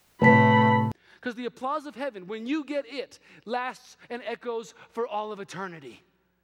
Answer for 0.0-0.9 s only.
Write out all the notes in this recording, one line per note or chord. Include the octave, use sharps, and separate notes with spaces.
A2 C3 A3 B4 A5 B5 B6